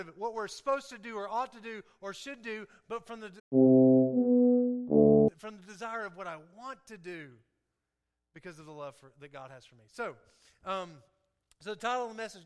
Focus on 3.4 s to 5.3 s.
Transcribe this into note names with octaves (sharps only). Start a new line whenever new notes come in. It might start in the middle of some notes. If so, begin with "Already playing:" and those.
C3
B3
D2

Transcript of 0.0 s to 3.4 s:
of what we're supposed to do or ought to do or should do, but from the,